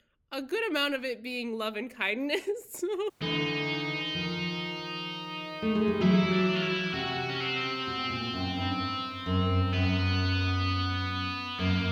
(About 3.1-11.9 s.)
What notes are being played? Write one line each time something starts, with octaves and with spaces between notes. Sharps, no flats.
D3 E3 D#4
D#3 F3
A3
G#3
G3
E3 F#3 E4
D4
F4
E4
C3 F#4
C#4
C4
B2
A#2
F#2
G2
F#2
F#2 B3
F#2 A#3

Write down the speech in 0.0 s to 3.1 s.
a good amount of it being love and kindness.